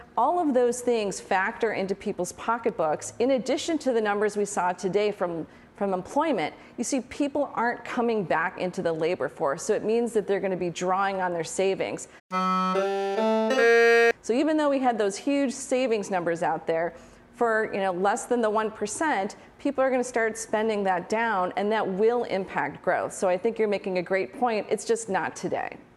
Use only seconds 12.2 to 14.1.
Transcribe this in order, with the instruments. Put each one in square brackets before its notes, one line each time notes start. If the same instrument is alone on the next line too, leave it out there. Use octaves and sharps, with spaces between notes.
[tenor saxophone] F#3
G3
A3
C4
A#3